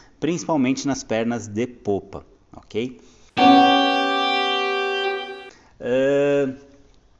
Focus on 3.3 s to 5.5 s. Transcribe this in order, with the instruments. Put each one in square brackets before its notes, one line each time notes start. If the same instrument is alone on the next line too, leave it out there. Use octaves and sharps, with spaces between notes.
[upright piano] B3 C#4 F#5 [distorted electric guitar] G4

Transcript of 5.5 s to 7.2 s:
Uh,